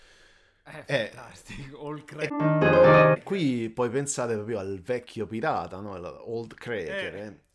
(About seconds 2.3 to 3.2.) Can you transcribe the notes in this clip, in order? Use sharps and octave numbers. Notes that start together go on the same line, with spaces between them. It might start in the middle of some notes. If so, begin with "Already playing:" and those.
Already playing: D4
D#3
F2 G#4
C5
C3 D#3 D5
D#5